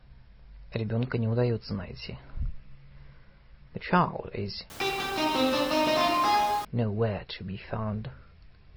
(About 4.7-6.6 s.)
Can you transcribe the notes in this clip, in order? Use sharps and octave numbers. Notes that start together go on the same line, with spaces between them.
G4
G4
D#4
C4
D4
D#4
D#4
F4
G#4